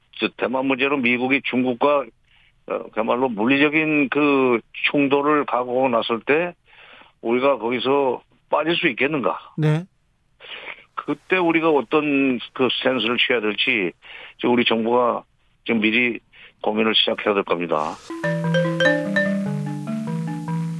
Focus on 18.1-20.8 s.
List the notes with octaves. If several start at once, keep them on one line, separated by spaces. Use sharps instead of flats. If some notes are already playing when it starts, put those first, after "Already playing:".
Already playing: E4
E3 D5
E3
C5
E4
C5
D4 D5
G3
D5
G3
D3
D4
A3
E3
D4
E3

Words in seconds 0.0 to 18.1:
대만 문제로 미국이 중국과 어, 그야말로 물리적인 그 충돌을 각오하고 났을 때 우리가 거기서 빠질 수 있겠는가? 네. 그때 우리가 어떤 그 스탠스를 취해야 될지 우리 정부가 지금 미리 고민을 시작해야 될 겁니다.